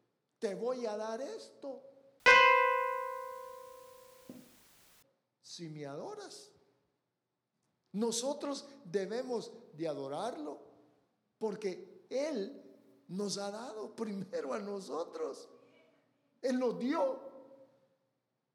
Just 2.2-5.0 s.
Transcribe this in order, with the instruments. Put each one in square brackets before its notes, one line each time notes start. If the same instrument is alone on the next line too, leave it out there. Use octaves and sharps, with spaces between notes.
[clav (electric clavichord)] B4 C5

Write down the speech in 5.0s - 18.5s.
si me adoras. Nosotros debemos de adorarlo porque Él nos ha dado primero a nosotros. Él nos dio.